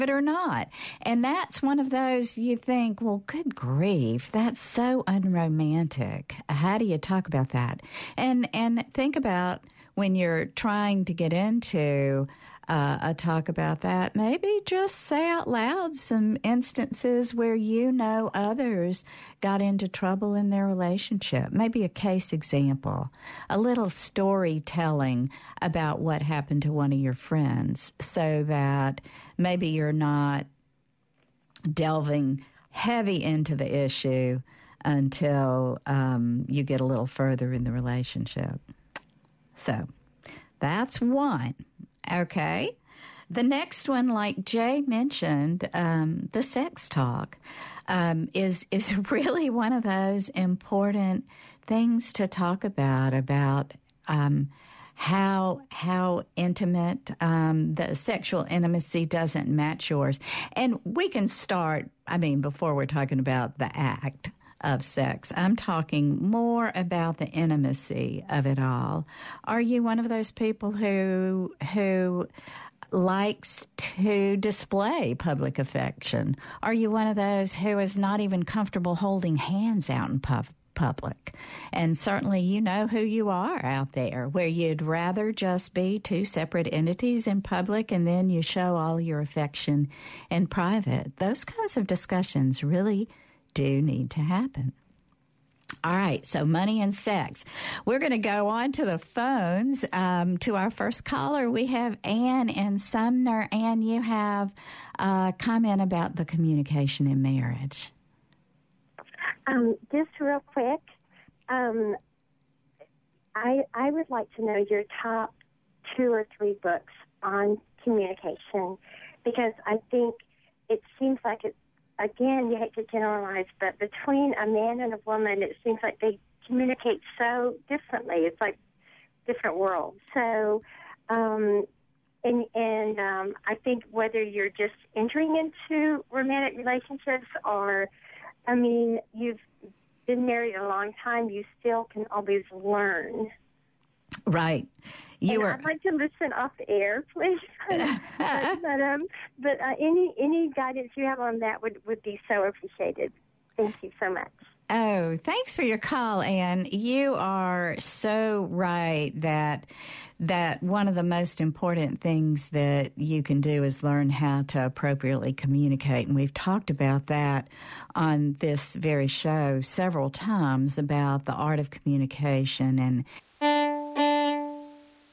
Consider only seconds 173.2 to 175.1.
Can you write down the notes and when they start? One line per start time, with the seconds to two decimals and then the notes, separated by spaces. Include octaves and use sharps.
173.42 D4
173.96 D4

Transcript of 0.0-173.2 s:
it or not. And that's one of those you think, well, good grief, that's so unromantic. How do you talk about that? And and think about when you're trying to get into uh, a talk about that. Maybe just say out loud some instances where you know others got into trouble in their relationship. Maybe a case example, a little storytelling about what happened to one of your friends so that maybe you're not delving heavy into the issue until um, you get a little further in the relationship. So that's one. Okay. The next one, like Jay mentioned, um, the sex talk um, is is really one of those important things to talk about about um, how how intimate um, the sexual intimacy doesn't match yours, and we can start. I mean, before we're talking about the act of sex. I'm talking more about the intimacy of it all. Are you one of those people who who likes to display public affection? Are you one of those who is not even comfortable holding hands out in pub- public? And certainly you know who you are out there, where you'd rather just be two separate entities in public and then you show all your affection in private. Those kinds of discussions really do need to happen. All right, so money and sex. We're going to go on to the phones um, to our first caller. We have Anne in Sumner. Anne, you have a comment about the communication in marriage. Um, just real quick, um, I I would like to know your top two or three books on communication because I think it seems like it's again, you hate to generalize, but between a man and a woman, it seems like they communicate so differently. It's like different worlds. So, um, and and um, I think whether you're just entering into romantic relationships or, I mean, you've been married a long time, you still can always learn. Right. You and were. I'd like to listen off the air, please. but um, but uh, any any guidance you have on that would would be so appreciated. Thank you so much. Oh, thanks for your call, Anne. You are so right that that one of the most important things that you can do is learn how to appropriately communicate. And we've talked about that on this very show several times about the art of communication and,